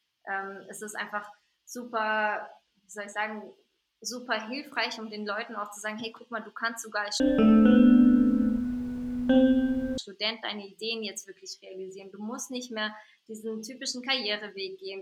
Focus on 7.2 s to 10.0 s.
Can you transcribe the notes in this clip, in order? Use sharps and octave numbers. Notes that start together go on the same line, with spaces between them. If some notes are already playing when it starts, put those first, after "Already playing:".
Already playing: C4 D4
A3
B3
C4